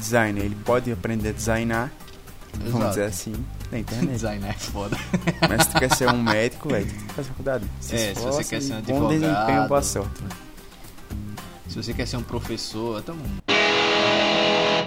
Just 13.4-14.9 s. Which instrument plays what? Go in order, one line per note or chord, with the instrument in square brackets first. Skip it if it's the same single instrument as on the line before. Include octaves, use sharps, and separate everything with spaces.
[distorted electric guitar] E3 G#3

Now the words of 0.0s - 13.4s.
designer, ele pode aprender a designar, vamos Exato. dizer assim, na internet. Design é foda. Mas se tu quer ser um médico, velho, tu tem que fazer faculdade. Se É, se esforça você quer ser um e bom desempenho, advogado. boa sorte. né? Se você quer ser um professor, até um,